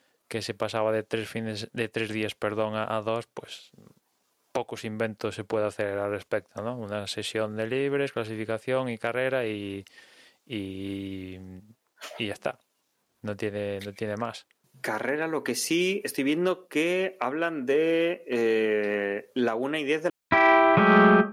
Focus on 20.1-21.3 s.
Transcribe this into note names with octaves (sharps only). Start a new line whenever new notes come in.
E4 G4
F#3 G#3 A3 G4